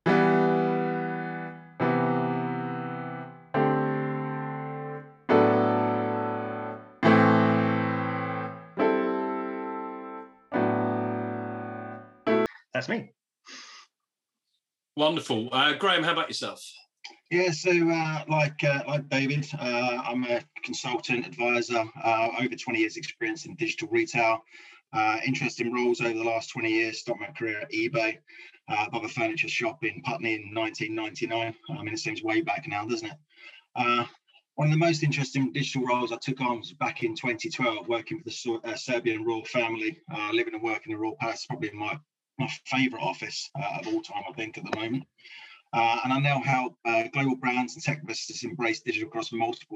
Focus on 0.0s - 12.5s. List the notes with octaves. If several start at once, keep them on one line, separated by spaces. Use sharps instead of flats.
E3 G3 B3
C3 E3 B3
D3 A3 C4 G4
A2 F#3 B3 D4 A4
A2 E3 A3 C4
G3 C4 E4 A4
A2 F#3 B3 D4
B2 A3 E4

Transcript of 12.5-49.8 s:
that's me. Wonderful, uh, Graham. How about yourself? Yeah, so uh, like uh, like David, uh, I'm a consultant advisor, uh, over 20 years experience in digital retail. Uh, interesting roles over the last 20 years. Started my career at eBay, uh, above a furniture shop in Putney in 1999. I mean, it seems way back now, doesn't it? one of the most interesting digital roles I took on was back in 2012, working for the Serbian royal family, living and working in the Royal Palace, probably my my favourite office of all time, I think, at the moment. Uh, and I now help uh, global brands and tech businesses embrace digital across multiple